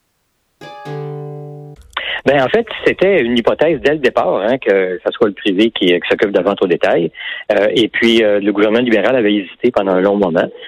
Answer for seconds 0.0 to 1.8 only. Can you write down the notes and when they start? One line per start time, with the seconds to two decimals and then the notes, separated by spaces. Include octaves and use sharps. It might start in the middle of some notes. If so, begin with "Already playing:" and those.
0.61 G#4 D5
0.85 D3 G3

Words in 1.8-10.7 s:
Ben en fait, c'était une hypothèse dès le départ hein, que ce soit le privé qui, qui s'occupe de la vente au détail. Euh, et puis le gouvernement libéral avait hésité pendant un long moment.